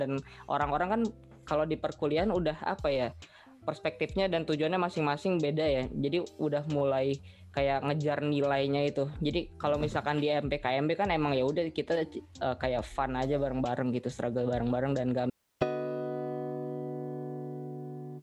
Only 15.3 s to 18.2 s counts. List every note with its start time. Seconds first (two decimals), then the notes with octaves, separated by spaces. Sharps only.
15.62 D3 B3 F#4 D#5